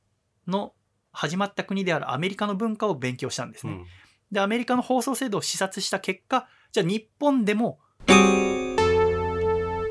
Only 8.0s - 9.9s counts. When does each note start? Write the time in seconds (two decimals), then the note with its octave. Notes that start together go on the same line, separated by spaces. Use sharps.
8.09 G3 C4 F#4 G#4 C#5 D6 D#6
8.78 F2 A4